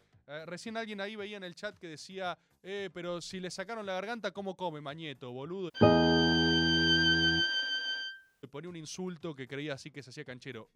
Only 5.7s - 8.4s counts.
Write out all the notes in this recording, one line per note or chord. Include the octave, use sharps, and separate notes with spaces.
E2 G#4 D#5 G6